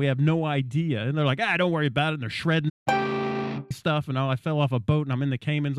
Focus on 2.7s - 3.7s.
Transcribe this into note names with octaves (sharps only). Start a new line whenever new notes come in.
C#3 A3 G4 G5